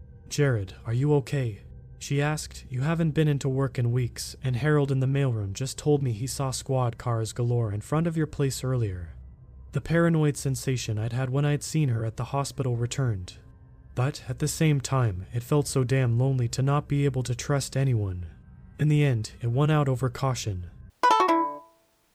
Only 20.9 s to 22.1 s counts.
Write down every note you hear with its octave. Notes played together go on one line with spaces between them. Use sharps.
B4
A4
F#4
D3 E4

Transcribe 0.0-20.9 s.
Jared, are you okay? She asked, You haven't been into work in weeks, and Harold in the mailroom just told me he saw squad cars galore in front of your place earlier. The paranoid sensation I'd had when I'd seen her at the hospital returned, but at the same time, it felt so damn lonely to not be able to trust anyone. In the end, it won out over caution.